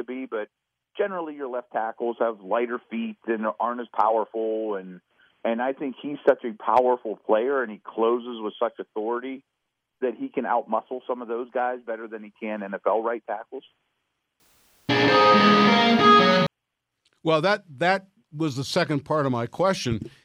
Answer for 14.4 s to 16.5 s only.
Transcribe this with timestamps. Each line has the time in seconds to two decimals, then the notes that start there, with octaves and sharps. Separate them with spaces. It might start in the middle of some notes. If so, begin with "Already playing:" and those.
14.90 D4 G#4
15.08 G#4 C5
15.35 G#3 B3
15.67 A#3 A#4
16.00 G#4
16.19 F#3